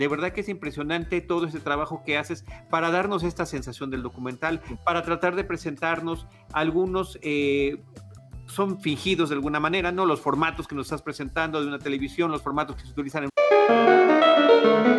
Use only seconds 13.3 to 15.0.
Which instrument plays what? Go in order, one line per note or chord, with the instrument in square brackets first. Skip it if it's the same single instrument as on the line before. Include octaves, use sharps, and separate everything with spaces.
[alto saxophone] D5
G#4
A#3
F#4
D#4
E5
D4
A#4
A3
B3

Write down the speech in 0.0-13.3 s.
De verdad que es impresionante todo ese trabajo que haces para darnos esta sensación del documental, para tratar de presentarnos algunos eh, son fingidos de alguna manera, ¿no? Los formatos que nos estás presentando de una televisión, los formatos que se utilizan en